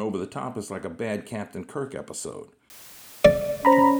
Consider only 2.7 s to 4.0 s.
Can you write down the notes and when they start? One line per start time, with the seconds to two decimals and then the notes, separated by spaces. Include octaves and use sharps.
3.25 D5
3.65 C#4 C5 A#5 B5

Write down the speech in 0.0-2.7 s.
over the top, it's like a bad Captain Kirk episode.